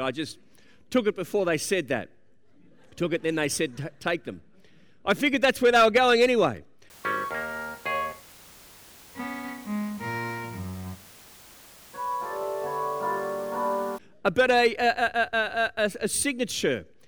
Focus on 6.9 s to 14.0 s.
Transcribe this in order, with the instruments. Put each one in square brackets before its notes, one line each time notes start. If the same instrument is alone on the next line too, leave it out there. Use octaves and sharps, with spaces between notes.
[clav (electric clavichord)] G#1 G3 C#4 [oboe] C#6
[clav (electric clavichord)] D#2 A#3 [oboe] A#4
[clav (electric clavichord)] D#2 G#4 [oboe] C#5
[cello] B3 C#4
G#3
A#2 A#4
F#2
[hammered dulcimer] B4 C#5
F4 G4 A4 D5
E5
D3 B3 C#5
G3 A#3 F4 F#4
A#3 B3 D4 G4